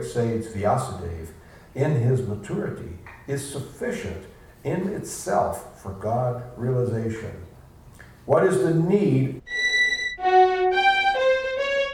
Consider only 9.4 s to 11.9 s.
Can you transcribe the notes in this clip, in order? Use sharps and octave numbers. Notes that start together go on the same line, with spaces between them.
B6
F#4
G5
C5
C#5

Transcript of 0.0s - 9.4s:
sage Vyasadeva in his maturity, is sufficient in itself for God realization. What is the need